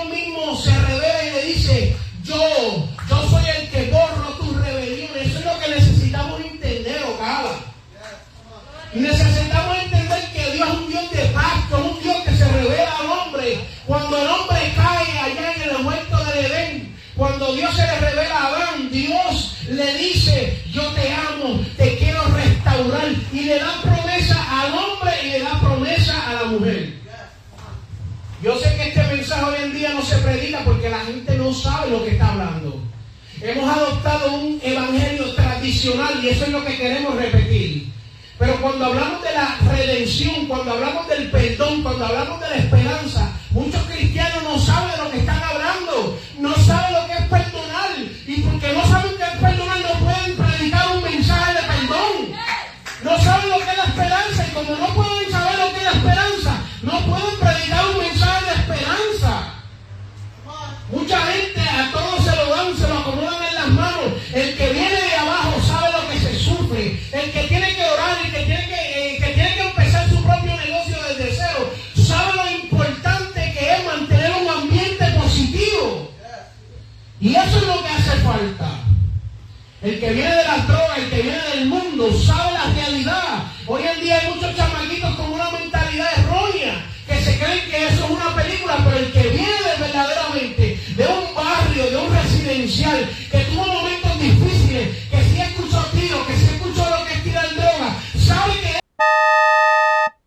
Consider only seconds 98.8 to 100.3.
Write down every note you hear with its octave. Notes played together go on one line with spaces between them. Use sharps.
D#5 A5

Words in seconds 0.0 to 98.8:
mismo se revela y le dice, yo, yo soy el que borro tus rebeliones. Eso es lo que necesitamos entender, Ocala. Necesitamos entender que Dios es un Dios de pacto, un Dios que se revela al hombre. Cuando el hombre cae allá en el huerto del Edén, cuando Dios se le revela a Adán, Dios le dice, yo te amo, te quiero restaurar. Y le da promesa al hombre y le da promesa a la mujer. Yo sé que este mensaje hoy en día no se predica porque la gente no sabe lo que está hablando. Hemos adoptado un evangelio tradicional y eso es lo que queremos repetir. Pero cuando hablamos de la redención, cuando hablamos del perdón, cuando hablamos de la esperanza, muchos cristianos no saben de lo que están hablando, no saben lo mundo sabe la realidad. Hoy en día hay muchos chamaquitos con una mentalidad errónea que se creen que eso es una película, pero el que viene verdaderamente de un barrio, de un residencial, que tuvo momentos difíciles, que sí escuchó tiros, que sí escuchó lo que es tirar droga, sabe que